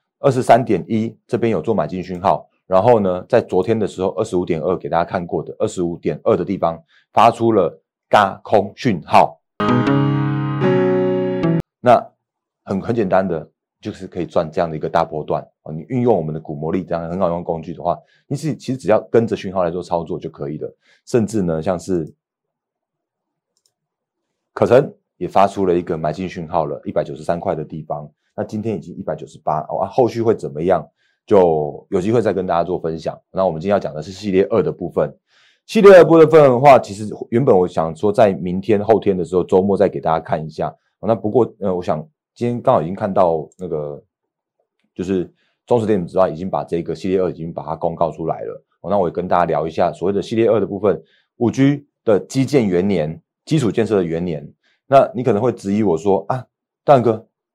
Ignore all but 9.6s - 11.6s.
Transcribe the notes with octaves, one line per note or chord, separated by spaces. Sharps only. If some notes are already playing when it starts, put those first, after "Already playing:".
Already playing: G#2 D#3 G#3 D#4
B2
C#3
B2 F#3 C#4
E3